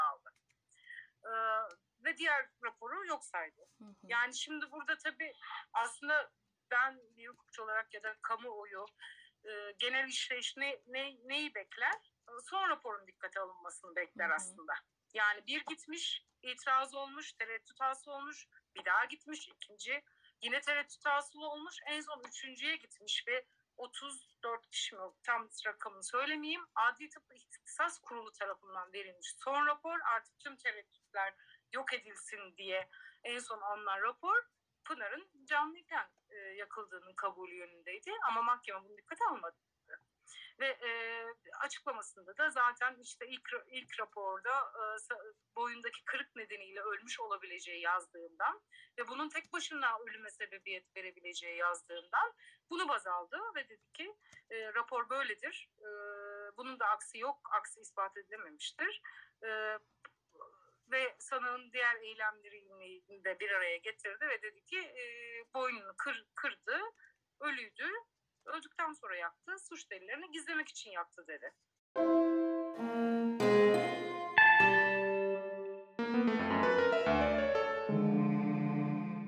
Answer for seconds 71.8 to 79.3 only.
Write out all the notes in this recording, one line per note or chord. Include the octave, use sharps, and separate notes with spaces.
E4 C5
A#3
G#3 C4
F4
A5
G3
A#3
B3
A3
F2
F#2
B4
A#4
E5
D2
D5
C#5
A4
D3 D#3 F3 G#3